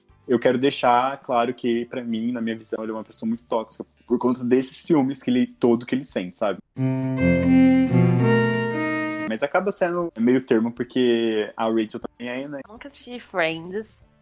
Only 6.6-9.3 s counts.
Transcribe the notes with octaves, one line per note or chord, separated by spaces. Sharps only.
C3
F2 C5
C4
B2 F3 C4
A3 A#4
D#4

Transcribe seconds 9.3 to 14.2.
Mas acaba sendo meio termo porque a Rachel também é, né? Eu nunca assisti Friends.